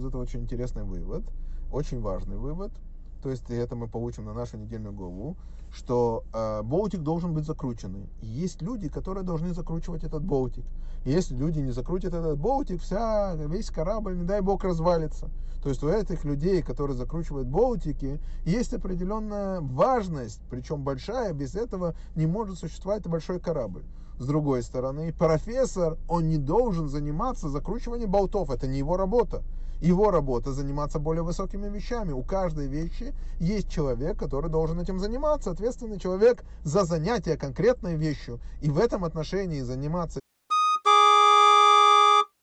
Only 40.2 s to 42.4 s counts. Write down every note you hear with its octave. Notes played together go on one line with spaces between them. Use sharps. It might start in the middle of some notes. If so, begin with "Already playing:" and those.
D#6
G#4 D6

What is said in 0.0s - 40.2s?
из этого очень интересный вывод, очень важный вывод– то есть это мы получим на нашу недельную главу, что э, болтик должен быть закрученный. Есть люди, которые должны закручивать этот болтик. Если люди не закрутят этот болтик, вся, весь корабль, не дай бог, развалится. То есть у этих людей, которые закручивают болтики, есть определенная важность, причем большая, без этого не может существовать большой корабль. С другой стороны, профессор, он не должен заниматься закручиванием болтов, это не его работа. Его работа заниматься более высокими вещами. У каждой вещи есть человек, который должен этим заниматься, ответственный человек за занятие конкретной вещью. И в этом отношении заниматься